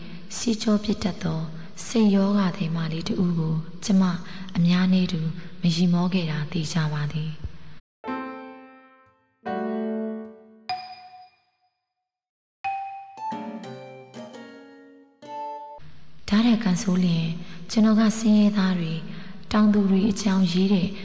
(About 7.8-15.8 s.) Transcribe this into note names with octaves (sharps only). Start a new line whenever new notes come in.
C4 A4
G3 A3 F#4
F#5
G5
A5
F#3 G3 A3 A#3 D4 G#4
C3 G5
G#2 A#3 G#4 D#5
C#4 A#4
D4 A4